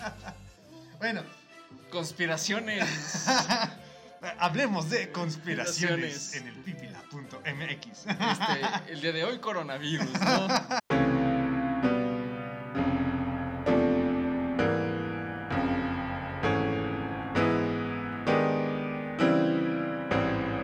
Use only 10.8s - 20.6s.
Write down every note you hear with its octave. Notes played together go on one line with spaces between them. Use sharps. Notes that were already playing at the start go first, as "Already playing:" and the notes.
C#2 C3 E3 A3 C#4
B2 G3 B3
F1 F2 C#3
E2 C3 F3 A3 D4
G#2 E3 G3 A#3
F#1 F2 C#3
G#1 G#2 E3 A3 C#4
G#2 E3 G#3 B3 E4
D#3 G#3 B3 D4 G4
C#3 E3 G3 C4 E4
A1 G#2 E3 G3 C4